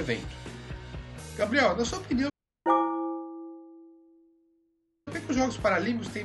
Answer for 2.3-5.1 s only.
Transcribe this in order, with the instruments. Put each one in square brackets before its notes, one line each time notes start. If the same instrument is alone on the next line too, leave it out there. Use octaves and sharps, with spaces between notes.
[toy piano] E4 C5 G#5 D6